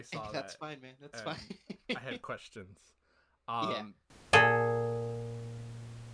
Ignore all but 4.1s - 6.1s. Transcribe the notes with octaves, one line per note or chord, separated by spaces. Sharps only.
A#2 G#4 A4